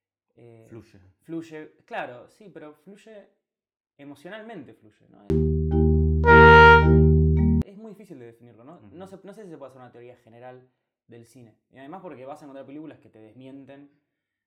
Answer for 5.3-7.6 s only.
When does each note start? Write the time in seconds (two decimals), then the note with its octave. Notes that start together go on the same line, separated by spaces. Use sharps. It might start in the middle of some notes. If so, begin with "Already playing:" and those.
Already playing: D#2 D#3 A#3 E4 G4
5.71 D#2 D#3 A#3 E4 G4
6.26 D#2 D#3 A#3 E4 G4 A#4
6.82 D#2 D#3 A#3 E4 G4
7.37 G3 A#3